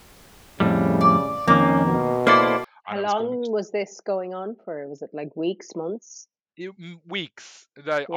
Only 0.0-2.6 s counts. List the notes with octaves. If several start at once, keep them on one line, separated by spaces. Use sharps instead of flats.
F2 A2 C#3 G3
D5
F2 D#3 A#3 C#4
B2
A#3 E4 A4 C5 D5